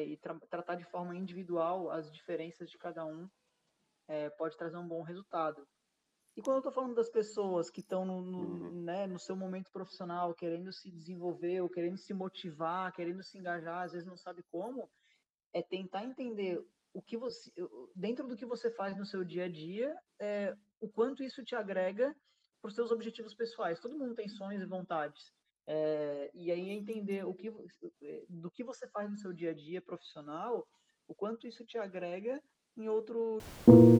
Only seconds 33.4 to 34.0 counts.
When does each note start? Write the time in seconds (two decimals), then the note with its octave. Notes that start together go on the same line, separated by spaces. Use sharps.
33.67 A#2 A#3 E4 B4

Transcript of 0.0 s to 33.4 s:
e tra tratar de forma individual as diferenças de cada um é, pode trazer um bom resultado. E quando eu estou falando das pessoas que estão no, no, uhum. né, no seu momento profissional, querendo se desenvolver, ou querendo se motivar, querendo se engajar, às vezes não sabe como, é tentar entender o que você, dentro do que você faz no seu dia a dia, é, o quanto isso te agrega para os seus objetivos pessoais. Todo mundo tem sonhos e vontades. É, e aí entender o que, do que você faz no seu dia a dia profissional, o quanto isso te agrega em, outro,